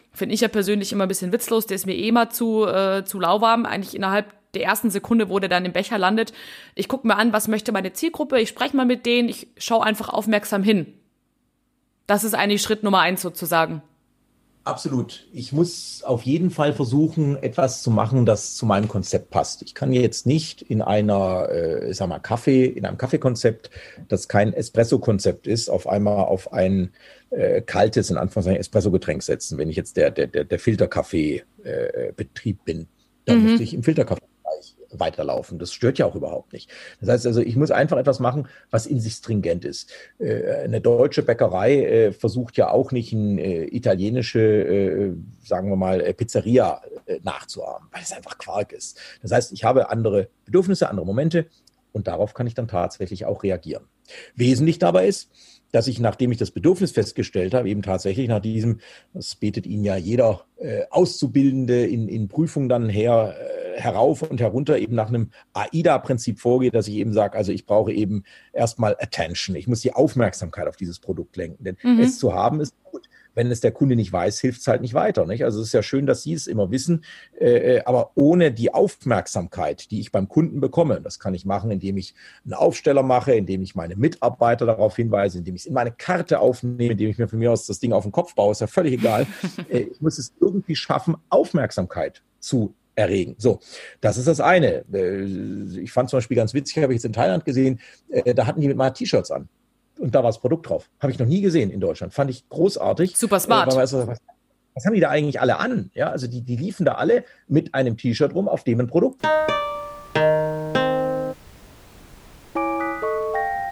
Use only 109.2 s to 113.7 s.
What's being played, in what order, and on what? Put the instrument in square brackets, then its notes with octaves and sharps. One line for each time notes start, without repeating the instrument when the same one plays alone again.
[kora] D#4
D5
D#3
C4
[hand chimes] E4 C#5 G#5 D6 D7
D#6 F#6 B6
A4 D#5 C#6
F5 G5 A#6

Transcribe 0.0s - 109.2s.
finde ich ja persönlich immer ein bisschen witzlos. Der ist mir eh immer zu, äh, zu lauwarm. Eigentlich innerhalb der ersten Sekunde, wo der dann im Becher landet. Ich gucke mir an, was möchte meine Zielgruppe. Ich spreche mal mit denen. Ich schaue einfach aufmerksam hin. Das ist eigentlich Schritt Nummer eins sozusagen. Absolut. Ich muss auf jeden Fall versuchen, etwas zu machen, das zu meinem Konzept passt. Ich kann jetzt nicht in einer, äh, ich sag mal, Kaffee, in einem Kaffeekonzept, das kein Espresso-Konzept ist, auf einmal auf ein äh, kaltes, in Anführungszeichen, Espresso-Getränk setzen. Wenn ich jetzt der, der, der, der Filterkaffee-Betrieb äh, bin, dann mhm. müsste ich im Filterkaffee weiterlaufen. Das stört ja auch überhaupt nicht. Das heißt also, ich muss einfach etwas machen, was in sich stringent ist. Äh, eine deutsche Bäckerei äh, versucht ja auch nicht eine äh, italienische, sagen wir mal, Pizzeria nachzuahmen, weil es einfach Quark ist. Das heißt, ich habe andere Bedürfnisse, andere Momente und darauf kann ich dann tatsächlich auch reagieren. Wesentlich dabei ist, dass ich, nachdem ich das Bedürfnis festgestellt habe, eben tatsächlich nach diesem, das betet Ihnen ja jeder äh, Auszubildende in, in Prüfungen dann her, äh, herauf und herunter, eben nach einem AIDA-Prinzip vorgehe, dass ich eben sage, also ich brauche eben erstmal Attention. Ich muss die Aufmerksamkeit auf dieses Produkt lenken. Denn mhm. es zu haben ist gut wenn es der Kunde nicht weiß, hilft es halt nicht weiter. Nicht? Also es ist ja schön, dass Sie es immer wissen, äh, äh, aber ohne die Aufmerksamkeit, die ich beim Kunden bekomme, das kann ich machen, indem ich einen Aufsteller mache, indem ich meine Mitarbeiter darauf hinweise, indem ich es in meine Karte aufnehme, indem ich mir von mir aus das Ding auf den Kopf baue, ist ja völlig egal. äh, ich muss es irgendwie schaffen, Aufmerksamkeit zu erregen. So, das ist das eine. Äh, ich fand zum Beispiel ganz witzig, habe ich jetzt in Thailand gesehen, da hatten die mit meiner T-Shirts an und da war das Produkt drauf. Habe ich noch nie gesehen in Deutschland. Fand ich großartig. Super smart. Äh, was, was, was, haben die da eigentlich alle an? Ja, also die, die liefen da alle mit einem T-Shirt rum, auf dem ein Produkt